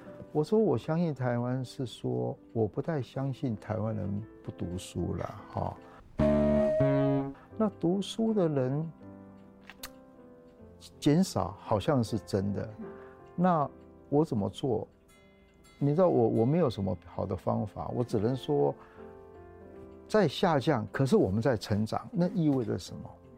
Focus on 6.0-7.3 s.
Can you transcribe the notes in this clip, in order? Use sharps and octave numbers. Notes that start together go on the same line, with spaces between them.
D2 D#5
C#3